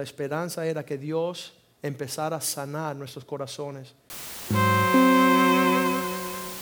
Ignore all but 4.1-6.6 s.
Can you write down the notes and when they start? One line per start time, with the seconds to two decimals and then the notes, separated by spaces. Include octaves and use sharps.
4.51 G#2 F#3 C5
4.94 C4